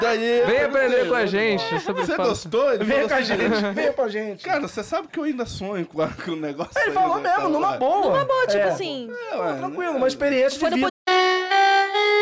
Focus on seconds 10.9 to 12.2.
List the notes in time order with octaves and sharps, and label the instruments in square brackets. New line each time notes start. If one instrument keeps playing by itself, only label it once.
[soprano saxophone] F#4
G4
G#4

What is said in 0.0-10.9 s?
Daí, Vem aprender com a gente sobre Você fan- gostou? Ele Vem com a assim, gente. Vem com a gente. Cara, você sabe que eu ainda sonho com, a- com o negócio Ele aí, falou né, mesmo, numa né? boa. Numa boa, tipo É. assim. É, ué, Tranquilo, uma experiência Foi de no vida.